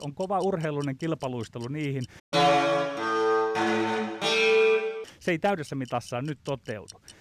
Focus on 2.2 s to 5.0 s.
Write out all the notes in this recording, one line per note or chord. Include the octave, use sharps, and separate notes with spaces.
C#3 E3 C#4
A2
G#2
G3 A3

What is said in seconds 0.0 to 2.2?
On kova urheilullinen kilpailu luistelu niihin.